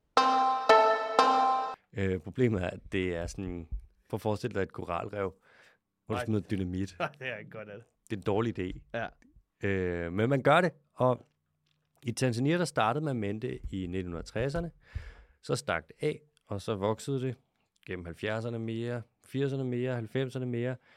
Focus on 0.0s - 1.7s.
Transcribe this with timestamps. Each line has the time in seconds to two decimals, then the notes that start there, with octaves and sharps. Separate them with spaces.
0.17 C4
0.69 A4 E5
1.19 C4